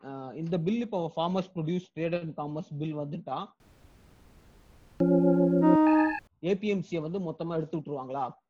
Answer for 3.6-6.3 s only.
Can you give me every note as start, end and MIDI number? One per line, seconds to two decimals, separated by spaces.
5.00 5.75 53
5.00 5.75 61
5.61 6.08 63
5.87 6.19 80
5.87 6.19 81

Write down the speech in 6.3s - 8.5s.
ஏபிஎம்சியை வந்து மொத்தமா எடுத்து விட்டுருவாங்களா?